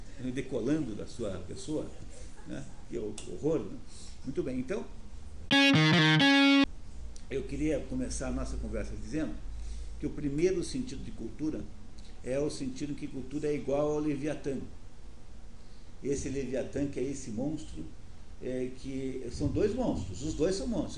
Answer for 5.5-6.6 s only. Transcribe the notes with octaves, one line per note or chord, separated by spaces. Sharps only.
C#4
D#3
F3
D#3
C#4